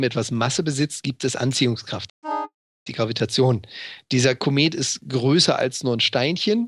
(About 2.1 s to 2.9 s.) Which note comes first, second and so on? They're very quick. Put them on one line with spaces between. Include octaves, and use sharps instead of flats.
D#4 D4 G#4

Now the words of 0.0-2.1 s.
etwas Masse besitzt, gibt es Anziehungskraft,